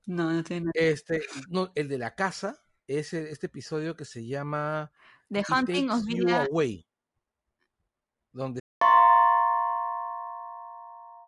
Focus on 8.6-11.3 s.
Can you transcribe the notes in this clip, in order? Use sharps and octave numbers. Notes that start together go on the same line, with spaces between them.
F5 A#5 C6 C#6 A6